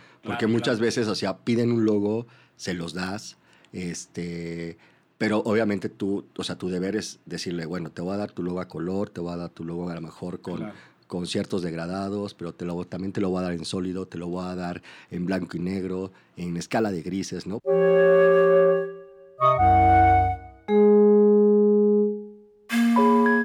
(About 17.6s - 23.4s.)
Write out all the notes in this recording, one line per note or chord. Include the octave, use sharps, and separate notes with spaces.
F3 G4 C#5
C3 D#5 C#6 D#6
C2 F#2 F#5
G#3 G#4
A#3
G#4 C#5 B5
G#6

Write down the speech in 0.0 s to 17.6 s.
Porque claro, muchas claro. veces, o sea, piden un logo, se los das, este... Pero obviamente tú, o sea, tu deber es decirle, bueno, te voy a dar tu logo a color, te voy a dar tu logo a lo mejor con, Claro. con ciertos degradados, pero te lo, también te lo voy a dar en sólido, te lo voy a dar en blanco y negro, en escala de grises, ¿no?